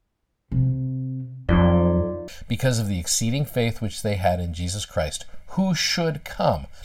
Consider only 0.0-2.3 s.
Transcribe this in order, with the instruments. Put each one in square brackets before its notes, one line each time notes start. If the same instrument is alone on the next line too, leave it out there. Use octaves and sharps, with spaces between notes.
[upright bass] C3
[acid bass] F2 [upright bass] F#3 [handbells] D#4 F4 D5